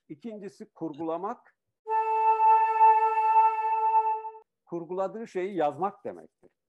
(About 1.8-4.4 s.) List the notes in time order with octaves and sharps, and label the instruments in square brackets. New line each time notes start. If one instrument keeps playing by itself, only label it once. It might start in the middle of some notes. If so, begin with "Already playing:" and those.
[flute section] A4 A5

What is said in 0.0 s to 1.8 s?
İkincisi kurgulamak,